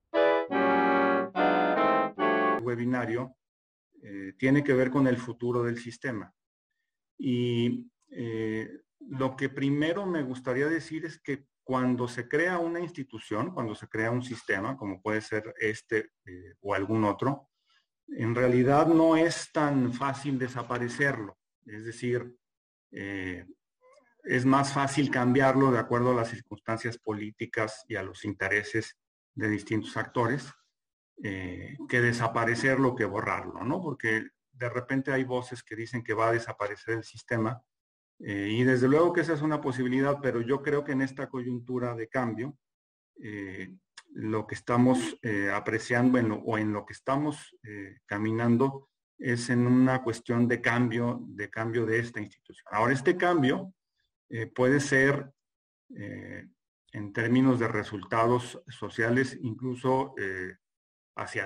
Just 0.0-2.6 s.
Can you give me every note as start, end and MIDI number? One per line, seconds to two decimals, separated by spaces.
0.15 0.40 64
0.15 0.40 68
0.15 0.40 71
0.15 0.40 74
0.51 1.23 46
0.51 1.23 54
0.51 1.23 55
0.51 1.23 61
1.36 1.73 54
1.36 1.73 56
1.36 1.73 59
1.36 1.73 62
1.36 1.73 63
1.36 1.73 65
1.75 2.04 51
1.75 2.04 52
1.75 2.04 56
1.75 2.04 57
1.75 2.04 60
2.18 2.57 43
2.18 2.57 53
2.18 2.57 57
2.18 2.57 66
2.18 2.57 67
2.18 2.57 73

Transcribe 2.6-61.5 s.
webinario eh, tiene que ver con el futuro del sistema. Y eh, lo que primero me gustaría decir es que cuando se crea una institución, cuando se crea un sistema, como puede ser este o algún otro, en realidad no es tan fácil desaparecerlo. Es decir, es más fácil cambiarlo de acuerdo a las circunstancias políticas y a los intereses de distintos actores que desaparecerlo, que borrarlo, ¿no? Porque de repente hay voces que dicen que va a desaparecer el sistema Eh, y desde luego que esa es una posibilidad, pero yo creo que en esta coyuntura de cambio, eh, lo que estamos eh, apreciando o en lo que estamos caminando es en una cuestión de cambio, de cambio de esta institución. Ahora, este cambio puede ser en términos de resultados sociales, incluso hacia